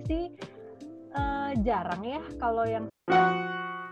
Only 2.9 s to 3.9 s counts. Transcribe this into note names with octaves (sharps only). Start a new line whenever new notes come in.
F3 F#4 F#5